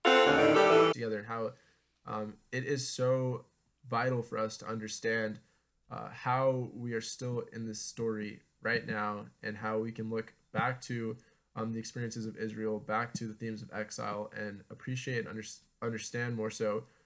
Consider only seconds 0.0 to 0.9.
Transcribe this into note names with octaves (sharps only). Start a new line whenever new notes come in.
C4 F4 A4 F#5
D#2 B2 D3 C#4
A2 D3 D#3
G3 G4 A4
E3 A4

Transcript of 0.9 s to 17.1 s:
together and how um, it is so vital for us to understand uh, how we are still in this story right now and how we can look back to um, the experiences of Israel back to the themes of exile and appreciate and under, understand more so